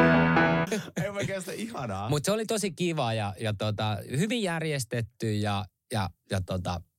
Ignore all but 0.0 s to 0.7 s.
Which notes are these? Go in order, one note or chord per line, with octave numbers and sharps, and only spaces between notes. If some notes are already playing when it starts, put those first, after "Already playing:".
Already playing: E2 B3 E4
E2
E3